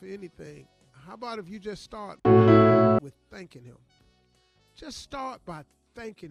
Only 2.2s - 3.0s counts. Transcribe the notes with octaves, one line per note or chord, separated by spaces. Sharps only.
A2 F#4
E4
A2